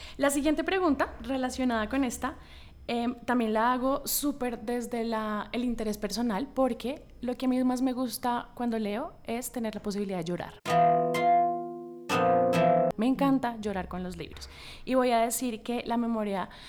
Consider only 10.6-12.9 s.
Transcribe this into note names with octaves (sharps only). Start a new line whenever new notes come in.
E3 B3 F4
F4 C6
F2 A#2 B3 C4 D4
E3 F3 E4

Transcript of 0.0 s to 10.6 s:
la siguiente pregunta relacionada con esta Em, también la hago súper desde el interés personal porque lo que a mí más me gusta cuando leo es tener la posibilidad de llorar.